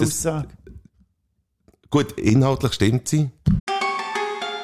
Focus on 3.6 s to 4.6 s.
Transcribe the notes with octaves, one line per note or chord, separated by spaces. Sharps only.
G4
C#6
A5
G#4
F5